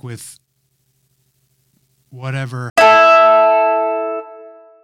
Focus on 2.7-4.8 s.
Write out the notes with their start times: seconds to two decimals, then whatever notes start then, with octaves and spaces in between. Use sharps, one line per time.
2.78 E4 A4